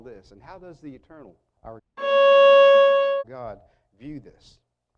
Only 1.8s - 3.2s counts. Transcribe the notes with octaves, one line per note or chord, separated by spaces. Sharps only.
C#5